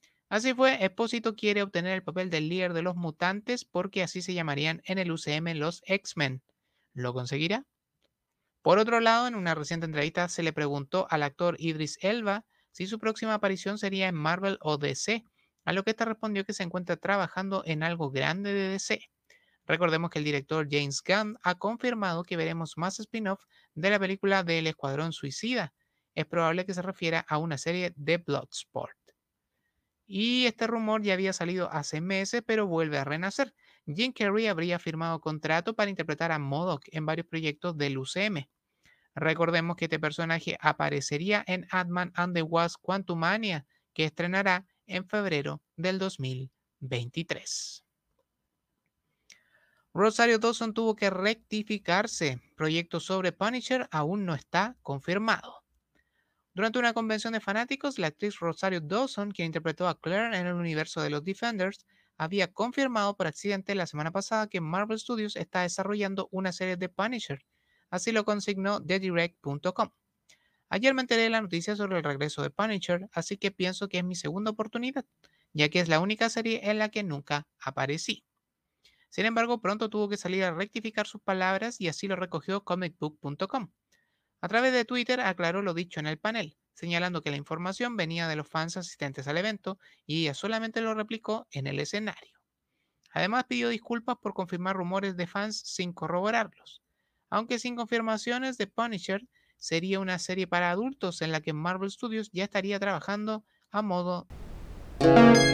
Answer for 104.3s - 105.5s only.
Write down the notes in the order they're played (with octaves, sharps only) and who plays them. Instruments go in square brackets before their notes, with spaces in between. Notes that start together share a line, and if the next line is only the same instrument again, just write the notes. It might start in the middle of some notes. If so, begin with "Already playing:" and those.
[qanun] C#3 E3
[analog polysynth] A#3
G#6 C7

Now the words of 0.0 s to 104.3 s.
Así fue, Espósito quiere obtener el papel del líder de los mutantes porque así se llamarían en el UCM los X-Men. ¿Lo conseguirá? Por otro lado, en una reciente entrevista se le preguntó al actor Idris Elba si su próxima aparición sería en Marvel o DC, a lo que éste respondió que se encuentra trabajando en algo grande de DC. Recordemos que el director James Gunn ha confirmado que veremos más spin-off de la película del Escuadrón Suicida. Es probable que se refiera a una serie de Bloodsport. Y este rumor ya había salido hace meses, pero vuelve a renacer. Jim Carrey habría firmado contrato para interpretar a Modoc en varios proyectos del UCM. Recordemos que este personaje aparecería en Ant-Man and the Wasp Quantumania, que estrenará en febrero del 2023. Rosario Dawson tuvo que rectificarse. Proyecto sobre Punisher aún no está confirmado. Durante una convención de fanáticos, la actriz Rosario Dawson, quien interpretó a Claire en el universo de los Defenders, había confirmado por accidente la semana pasada que Marvel Studios está desarrollando una serie de Punisher Así lo consignó TheDirect.com. Ayer me enteré de la noticia sobre el regreso de Punisher, así que pienso que es mi segunda oportunidad, ya que es la única serie en la que nunca aparecí. Sin embargo, pronto tuvo que salir a rectificar sus palabras y así lo recogió comicbook.com. A través de Twitter aclaró lo dicho en el panel, señalando que la información venía de los fans asistentes al evento y ella solamente lo replicó en el escenario. Además pidió disculpas por confirmar rumores de fans sin corroborarlos aunque sin confirmaciones de Punisher, sería una serie para adultos en la que Marvel Studios ya estaría trabajando a modo